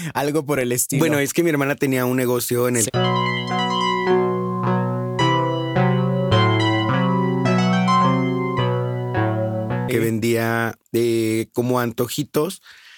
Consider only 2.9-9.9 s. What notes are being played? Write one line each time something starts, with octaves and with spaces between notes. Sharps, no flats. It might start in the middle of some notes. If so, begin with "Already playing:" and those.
B2 F#3 B5
C6
B5
C6
B5
B2 F#3 C6
B5
C6
B5
B2 F#3 C6
B2 F#3
C3 E3 B5
C3 F#3
A2 F#3 C6
B5
C3 F#3
B2 F#3 E5
F#5
G5
C6
C3 F#3
B2 F#3 B5
A2 F#3
B2 F#3